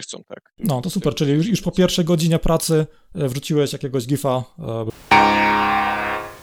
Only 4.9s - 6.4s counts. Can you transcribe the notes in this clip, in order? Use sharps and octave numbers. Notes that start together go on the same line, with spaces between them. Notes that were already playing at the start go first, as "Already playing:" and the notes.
C#2 G#2 G5 A#5 C#7 D7